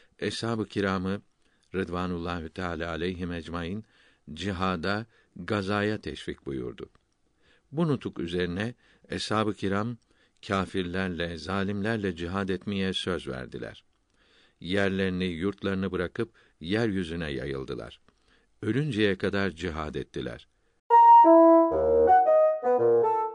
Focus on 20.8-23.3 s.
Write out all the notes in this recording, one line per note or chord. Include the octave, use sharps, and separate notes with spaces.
A#5
E4
D#2
F#5
D#5
B3
A#2
A4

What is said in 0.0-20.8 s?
eshab-ı kiramı Rıdvanullahü Teala aleyhi ecmaîn cihada, gazaya teşvik buyurdu. Bu nutuk üzerine eshab-ı kiram kâfirlerle, zalimlerle cihad etmeye söz verdiler. Yerlerini, yurtlarını bırakıp yeryüzüne yayıldılar. Ölünceye kadar cihad ettiler.